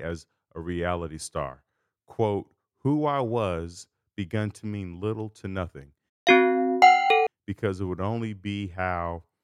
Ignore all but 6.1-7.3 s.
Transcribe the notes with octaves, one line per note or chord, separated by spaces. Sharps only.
C4 F#4 F5
F#5 G5 C7
A4